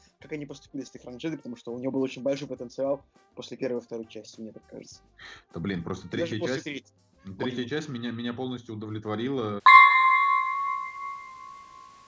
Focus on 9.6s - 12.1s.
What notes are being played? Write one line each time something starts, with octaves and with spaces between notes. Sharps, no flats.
C6 C#6 C7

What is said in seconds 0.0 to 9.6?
как они поступили с этой франшизой, потому что у него был очень большой потенциал после первой и второй части, мне так кажется. Да блин, просто третья часть... Третья часть меня, меня полностью удовлетворила.